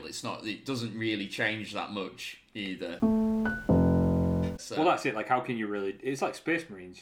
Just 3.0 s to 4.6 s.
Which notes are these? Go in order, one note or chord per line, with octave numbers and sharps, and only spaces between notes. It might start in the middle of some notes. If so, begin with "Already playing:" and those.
A3
F#6
F1